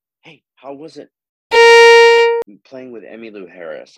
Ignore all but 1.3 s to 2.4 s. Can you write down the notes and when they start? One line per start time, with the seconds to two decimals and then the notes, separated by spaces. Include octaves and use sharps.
1.53 A#4